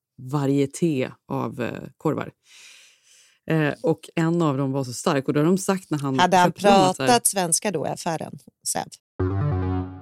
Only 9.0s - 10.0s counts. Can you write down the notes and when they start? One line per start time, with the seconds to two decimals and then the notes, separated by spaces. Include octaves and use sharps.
9.19 F#2
9.30 G2
9.41 D3
9.51 F#2
9.62 F#2